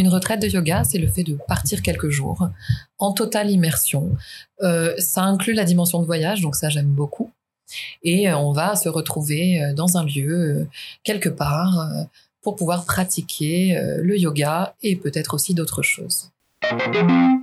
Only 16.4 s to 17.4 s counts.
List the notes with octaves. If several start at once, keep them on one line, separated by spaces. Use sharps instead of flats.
A#2 D#5
C5
F3 G#4
C4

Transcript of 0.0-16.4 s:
Une retraite de yoga, c'est le fait de partir quelques jours en totale immersion. Euh, ça inclut la dimension de voyage, donc ça j'aime beaucoup. Et euh, on va se retrouver dans un lieu quelque part pour pouvoir pratiquer euh, le yoga et peut-être aussi d'autres choses.